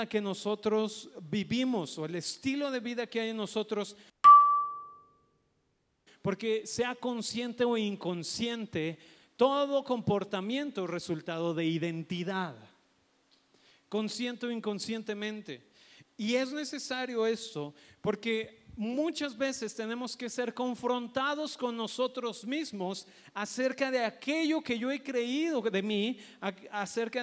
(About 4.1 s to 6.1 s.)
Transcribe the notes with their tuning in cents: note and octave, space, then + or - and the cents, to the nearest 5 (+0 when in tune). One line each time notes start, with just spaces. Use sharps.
D6 -20